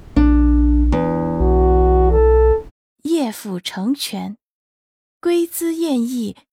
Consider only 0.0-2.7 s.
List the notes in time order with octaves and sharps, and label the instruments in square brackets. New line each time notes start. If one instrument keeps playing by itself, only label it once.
[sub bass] A#1 [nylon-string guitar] D4
[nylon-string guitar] E2
[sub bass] B1 [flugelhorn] F#4
[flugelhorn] A4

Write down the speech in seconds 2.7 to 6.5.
夜抚成全，归姿艳逸，